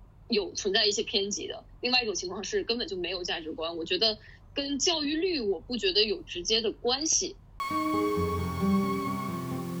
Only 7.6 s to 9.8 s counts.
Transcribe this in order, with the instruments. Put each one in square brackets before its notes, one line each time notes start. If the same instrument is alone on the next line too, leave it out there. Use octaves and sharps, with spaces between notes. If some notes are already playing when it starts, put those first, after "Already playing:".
Already playing: [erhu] C#6
[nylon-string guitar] D#4
G#4
[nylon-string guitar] F2 [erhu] C#6
[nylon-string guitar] C3
G3
C#4
C3
F3
C4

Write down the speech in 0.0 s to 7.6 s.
有存在一些偏激的，另外一种情况是根本就没有价值观。我觉得跟教育率我不觉得有直接的关系，